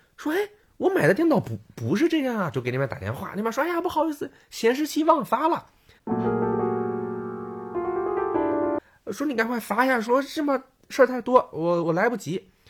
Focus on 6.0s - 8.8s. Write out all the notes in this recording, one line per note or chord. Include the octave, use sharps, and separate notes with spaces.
A#2 F#3 A3
G#4 A#4
G4 A4
G4
F#4 G#4
F4
F#4
G4
G#4
G4 A4
D4 E4
D4 E4
F4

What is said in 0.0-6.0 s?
说：“哎，我买的电脑不不是这样啊！”就给那边打电话，那边说：“哎呀，不好意思，显示器忘发了，